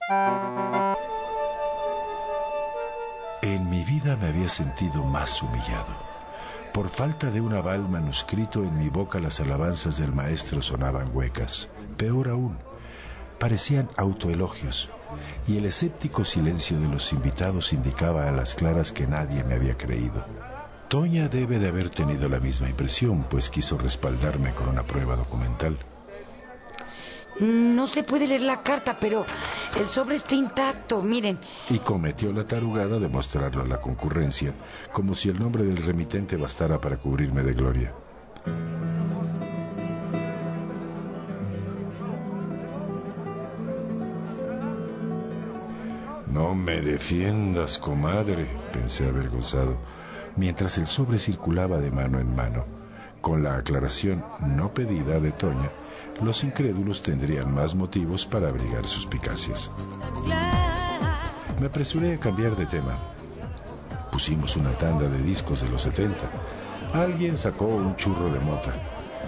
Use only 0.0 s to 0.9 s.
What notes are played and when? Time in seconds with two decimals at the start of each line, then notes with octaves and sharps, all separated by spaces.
0.01 F5
0.09 G3 G5
0.25 B2
0.41 B2
0.56 G3
0.72 G3 F5